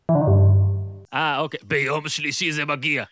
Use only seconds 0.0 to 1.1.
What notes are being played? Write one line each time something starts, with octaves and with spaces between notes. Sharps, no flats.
E3
D3
D#3
G2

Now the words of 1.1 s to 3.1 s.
אה, אוקיי. ביום שלישי זה מגיע.